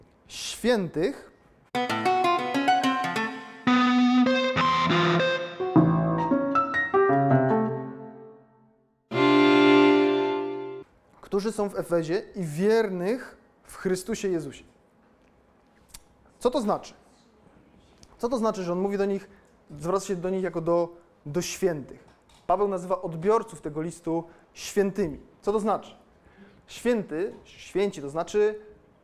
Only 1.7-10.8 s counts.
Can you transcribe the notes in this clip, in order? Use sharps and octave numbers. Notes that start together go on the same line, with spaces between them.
B3
A2
F#4
F4
B3
C#4
F#5
C4
F3
A3
B3
C5
E2 C6
E3 F4
C5
F#4
A1
A#5
C#4
E6
A#6
G4
C#3
C3
A3
C3 D4 F4